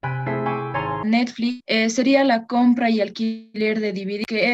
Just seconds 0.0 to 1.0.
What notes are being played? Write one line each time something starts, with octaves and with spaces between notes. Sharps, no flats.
C3 G5 G#5 B5 F#6
A3 C4 E4 G#4 C5 E5
G5 G#5 B5 C#6 D6 E6
G#1 C#5 G#5 A#5 C6 A6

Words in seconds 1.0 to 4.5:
Netflix eh, sería la compra y alquiler de DVD, que